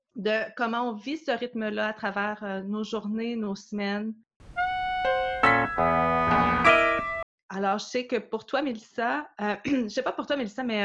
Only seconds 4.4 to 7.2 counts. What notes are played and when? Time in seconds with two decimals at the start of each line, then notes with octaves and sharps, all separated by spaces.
4.58 F#5
5.05 C5
5.43 A#2 C#4 A4 E6 G#6 B6
5.78 E2 B3
6.27 E1 A#1
6.65 E4 A#4 D#5 E5 D6 D7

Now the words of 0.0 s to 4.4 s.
de comment on vit ce rythme-là à travers euh, nos journées, nos semaines.